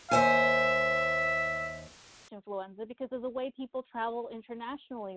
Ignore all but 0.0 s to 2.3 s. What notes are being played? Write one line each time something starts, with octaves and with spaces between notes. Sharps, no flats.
D#2 C5 E5 G#5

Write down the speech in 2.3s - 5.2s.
influenza because of the way people travel internationally